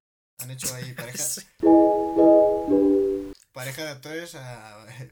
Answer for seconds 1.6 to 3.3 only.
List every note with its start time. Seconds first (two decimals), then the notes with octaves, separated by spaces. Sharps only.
1.63 E4 G#4 B4 D#5 G#5
2.16 E4 G#4 B4 D#5 G#5
2.68 D4 G4 B4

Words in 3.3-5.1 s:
pareja de actores a,